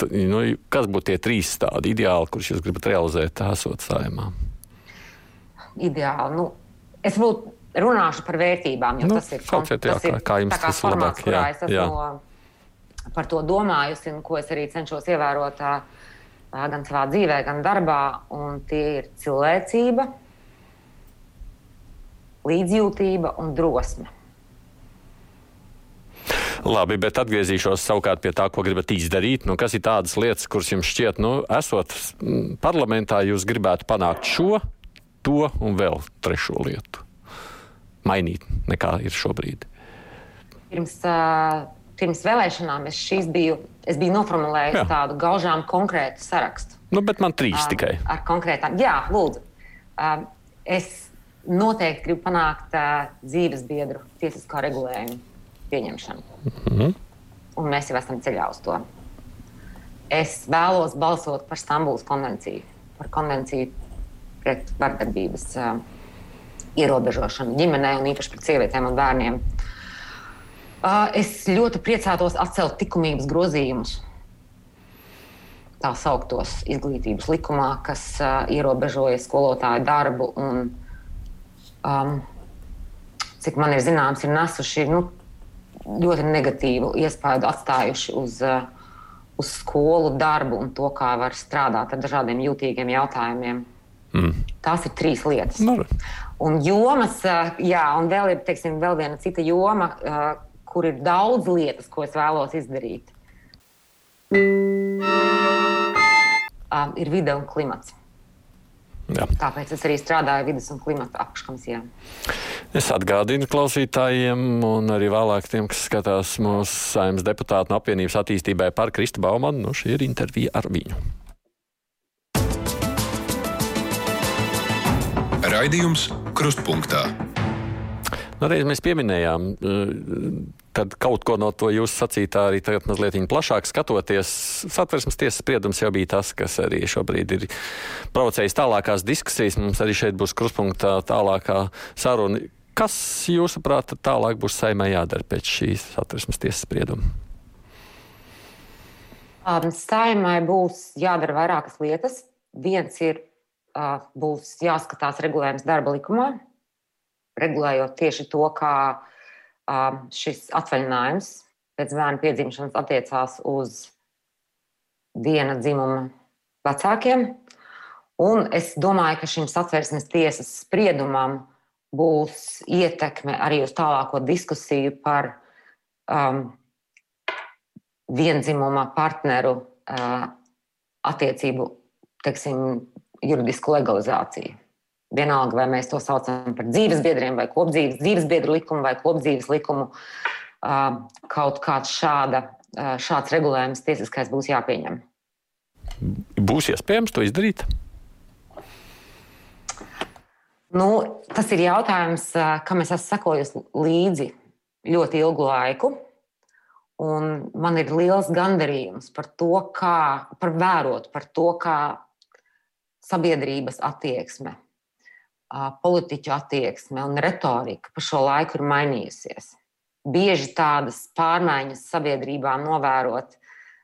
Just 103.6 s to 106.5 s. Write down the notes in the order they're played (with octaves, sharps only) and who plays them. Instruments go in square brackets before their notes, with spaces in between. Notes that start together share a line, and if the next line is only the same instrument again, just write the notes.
[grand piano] G3 B6
[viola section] G#3 F4 D5 [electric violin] A#5 E6
[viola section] A5 [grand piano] D#6 [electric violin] C7